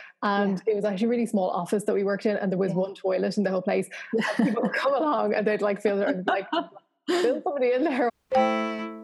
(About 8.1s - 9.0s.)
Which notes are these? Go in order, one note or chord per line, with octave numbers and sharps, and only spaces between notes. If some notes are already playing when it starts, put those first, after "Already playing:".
A3 E4 C5 G5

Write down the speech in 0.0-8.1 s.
And yeah. it was actually a really small office that we worked in, and there was yeah. one toilet in the whole place. people would come along and they'd like feel like there's somebody in there.